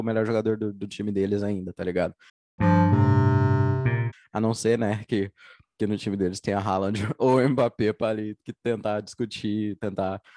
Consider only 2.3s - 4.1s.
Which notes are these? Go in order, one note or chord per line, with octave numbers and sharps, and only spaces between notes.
G2 F3
A2 C3
A#2